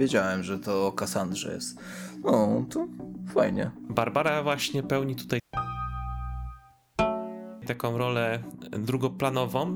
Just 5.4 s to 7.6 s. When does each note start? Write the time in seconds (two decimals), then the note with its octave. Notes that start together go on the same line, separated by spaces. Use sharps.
5.53 B1 G5 D#6
6.99 F#3 A3 C#4